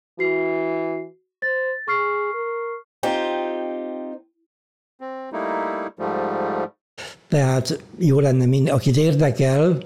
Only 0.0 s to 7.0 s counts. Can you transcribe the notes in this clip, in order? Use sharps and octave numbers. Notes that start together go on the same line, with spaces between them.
E3 F#4 C7
C5 A6
G#4 C#6 F6 C7
A#4
C4 D#4 F4 G4
C4
G3 A3 A#3 D#4 E4
G#2 F3 G3 A3